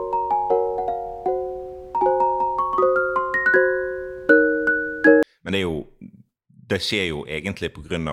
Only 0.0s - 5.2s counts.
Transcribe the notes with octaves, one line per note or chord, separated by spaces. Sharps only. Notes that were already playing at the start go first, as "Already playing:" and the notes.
Already playing: F#4 A#4 C#5 A#5 C6
A#5
G#5
F#4 A#4 C#5 F#5
F#5
F5
F#4 C5 F#5
A#5
F#4 C5 G#5
A#5
A#5
C#6
C#6
F#4 C5 D#6
F6
C6
A#6
F#6
F#4 C5 G#6
D#4 A#4 C#5 F#6
F#6
D#4 A#4 C#5 G#6